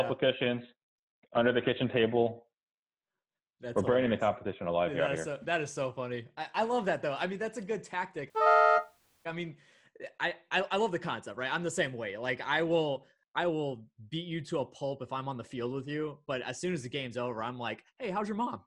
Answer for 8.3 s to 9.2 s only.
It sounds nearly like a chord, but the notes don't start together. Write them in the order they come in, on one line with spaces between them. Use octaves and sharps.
A4 D#5 F5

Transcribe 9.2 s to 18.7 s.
I mean, I, I, I love the concept, right? I'm the same way. Like I will I will beat you to a pulp if I'm on the field with you. But as soon as the game's over, I'm like, hey, how's your mom?